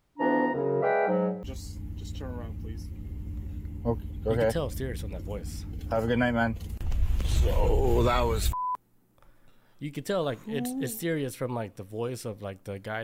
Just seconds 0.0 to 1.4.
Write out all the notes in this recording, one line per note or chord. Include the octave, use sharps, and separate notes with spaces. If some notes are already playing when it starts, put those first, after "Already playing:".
D2 E3 F3 B3 D4 A#5
F#2 C#3
G#3 B4 D5 E5 F5 G5
G#2 F#3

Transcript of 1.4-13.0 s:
Just just turn around, please. Okay. You can Okay. tell serious on that voice. Have a good night, man. So that was You can tell like it's it's serious from like the voice of like the guy